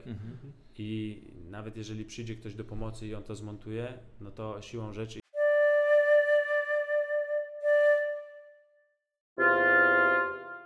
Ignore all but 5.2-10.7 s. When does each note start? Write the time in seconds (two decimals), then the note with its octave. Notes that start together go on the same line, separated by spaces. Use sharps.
5.35 D5
7.62 D5
9.39 E2 C3 F4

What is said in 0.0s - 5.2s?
Mhm. I nawet jeżeli przyjdzie ktoś do pomocy i on to zmontuje, no to siłą rzeczy